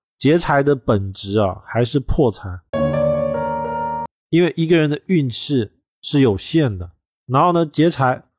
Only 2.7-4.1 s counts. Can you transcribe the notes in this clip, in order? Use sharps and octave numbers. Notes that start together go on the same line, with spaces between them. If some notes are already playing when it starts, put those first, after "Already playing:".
D#2 D3 C#5
D5
C#5
A#4
A#4